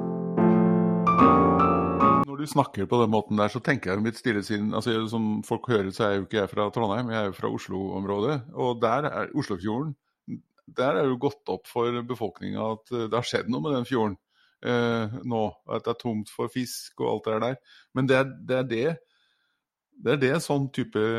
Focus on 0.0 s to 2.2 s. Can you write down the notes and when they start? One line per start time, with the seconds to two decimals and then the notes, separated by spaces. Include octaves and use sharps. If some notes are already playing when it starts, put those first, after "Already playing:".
Already playing: C3 F3 A3
0.37 A2 F3 A3
1.07 D6
1.18 F2 D3 G3 A#3 C#4 C#6 D#6
1.59 D6 E6
2.00 A#2 F3 G#3 C#4 C#6 D#6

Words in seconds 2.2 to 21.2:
Når du snakker på den måten der, så tenker jeg mitt stille sinn altså, Som folk hører, så er jo ikke jeg fra Trondheim, jeg er jo fra Oslo-området. Og der er Oslofjorden Der er jo gått opp for befolkninga at eh, det har skjedd noe med den fjorden eh, nå. At det er tomt for fisk og alt det der. Men det er det, er det det er det sånn type